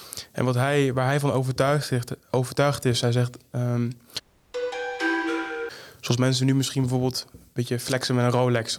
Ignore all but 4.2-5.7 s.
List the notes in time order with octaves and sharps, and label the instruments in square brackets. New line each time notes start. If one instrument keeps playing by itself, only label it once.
[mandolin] B4
G5 G#5
[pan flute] E4 [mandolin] G4
[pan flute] A#4